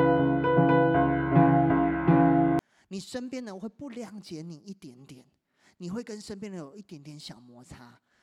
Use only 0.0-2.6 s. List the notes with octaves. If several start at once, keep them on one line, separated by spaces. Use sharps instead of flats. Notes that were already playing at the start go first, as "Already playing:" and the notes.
Already playing: C#2 C#3 E3 B4
C#2
B4
C#3 E3
B4
C#2
C#3 E3
C#2
C#3 E3